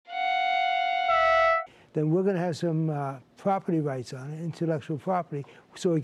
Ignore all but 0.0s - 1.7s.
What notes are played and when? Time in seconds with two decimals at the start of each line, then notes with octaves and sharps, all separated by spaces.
0.10 F5 F#5
1.10 E5